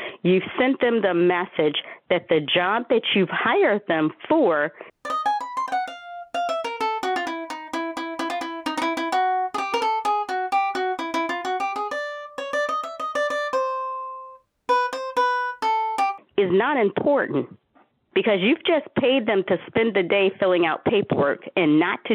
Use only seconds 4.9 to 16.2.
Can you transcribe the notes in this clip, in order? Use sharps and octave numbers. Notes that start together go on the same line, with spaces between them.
D5
D#5
G#5
B5
C6
G5
F#5
F5
F5
E5
A#4
A4
F#4
F4
E4
D#4
E4
E4
E4
F4
E4
D#4
D#4
E4
E4
F#4
G#4
G4
A#4
A4
G#4
F#4
G4
F#4
E4
E4
F4
F#4
G4
G#4
D5
C#5
D5
D#5
E5
D#5
D5
D5
C5
B4
C5
B4
A4
G4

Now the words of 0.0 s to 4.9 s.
you've sent them the message that the job that you've hired them for